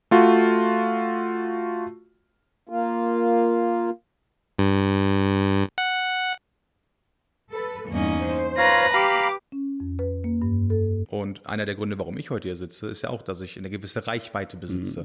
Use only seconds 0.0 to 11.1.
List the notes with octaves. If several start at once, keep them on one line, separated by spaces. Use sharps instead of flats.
A3 F4 F#4
A#3 F4
G2
F#5
A4 B4
E2 G2 A#3 C#4 D#4
C5
F4 B4 C#5 F5 A#5 A#6
G4 F5 A#5 B5 D6
C#4
F2
B4
A#3
G2
A4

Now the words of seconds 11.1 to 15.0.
Und einer der Gründe, warum ich heute hier sitze, ist ja auch, dass ich eine gewisse Reichweite besitze.